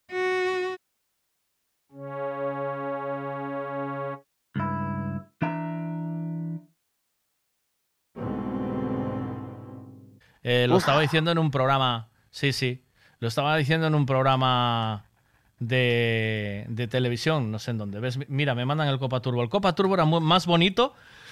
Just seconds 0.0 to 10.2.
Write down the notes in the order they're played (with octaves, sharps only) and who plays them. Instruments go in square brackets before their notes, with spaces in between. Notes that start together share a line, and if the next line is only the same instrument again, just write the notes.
[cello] F#4
[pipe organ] C#3 C#4
[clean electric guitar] C#2 G2 E4
E3 D4 E5 A#5
[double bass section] C2 G#2 B2 D3 C4